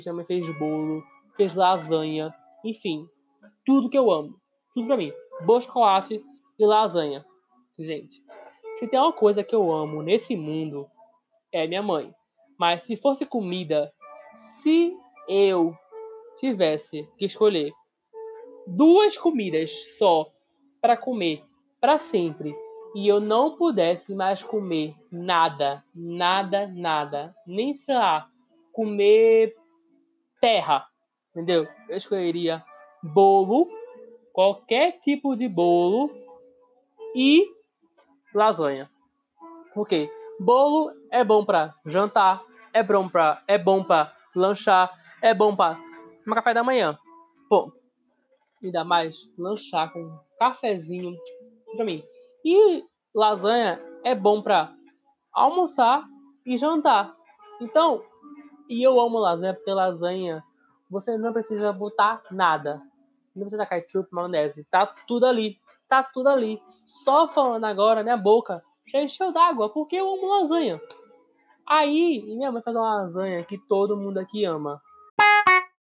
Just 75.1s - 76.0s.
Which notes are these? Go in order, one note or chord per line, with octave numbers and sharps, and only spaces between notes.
G#4
F#4